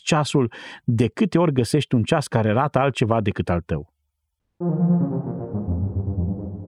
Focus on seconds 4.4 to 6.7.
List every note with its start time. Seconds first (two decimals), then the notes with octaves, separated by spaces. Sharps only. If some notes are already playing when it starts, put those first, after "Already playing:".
4.60 F3
4.69 D#3
4.79 F3
4.89 F3
5.00 C#3
5.11 C3
5.26 A#2
5.39 A#2
5.53 G#2
5.67 F2
5.82 G2
5.95 G2
6.06 G2
6.18 F2
6.28 G2
6.38 G#2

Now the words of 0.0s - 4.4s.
ceasul de câte ori găsești un ceas care arată altceva decât al tău.